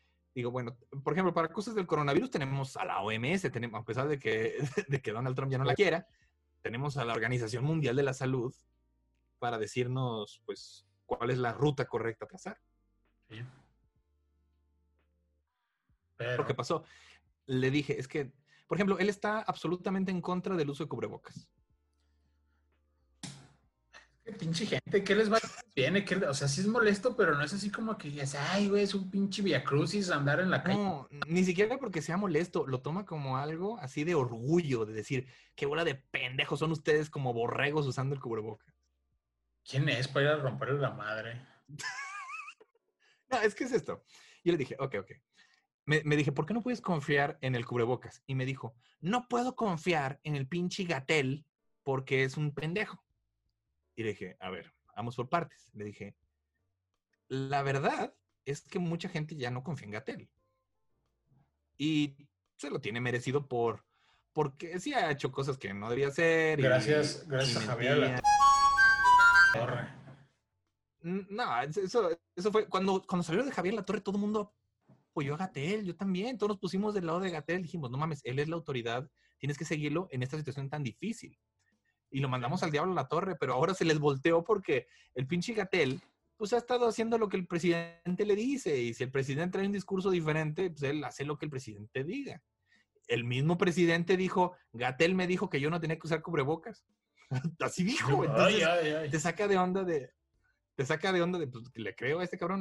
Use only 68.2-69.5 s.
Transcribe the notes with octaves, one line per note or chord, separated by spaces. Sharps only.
G#5
C#6
G6
B5
F6
G6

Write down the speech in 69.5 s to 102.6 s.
Torre. No, eso, eso fue cuando, cuando salió de Javier La Torre, todo el mundo apoyó a Gatel, yo también, todos nos pusimos del lado de Gatel, dijimos, no mames, él es la autoridad, tienes que seguirlo en esta situación tan difícil. Y lo mandamos al diablo a la torre, pero ahora se les volteó porque el pinche Gatel, pues ha estado haciendo lo que el presidente le dice, y si el presidente trae un discurso diferente, pues él hace lo que el presidente diga. El mismo presidente dijo, Gatel me dijo que yo no tenía que usar cubrebocas. Así dijo, entonces Ay, ay, ay. te saca de onda de, te saca de onda de, pues, ¿le creo a este cabrón?